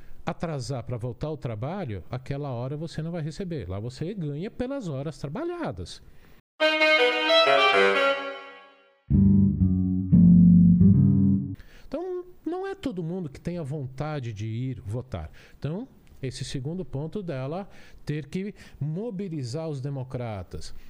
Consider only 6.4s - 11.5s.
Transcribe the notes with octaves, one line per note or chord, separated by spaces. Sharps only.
D#4
D#4
B3
D#4
E5
C#3
G4
G2
C#4
D2 G2
F#2
G1 F3 A3 B3
A1 G2 F3 G3
G2 C#3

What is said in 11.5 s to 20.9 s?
Então, não é todo mundo que tem a vontade de ir votar. Então, esse segundo ponto dela ter que mobilizar os democratas.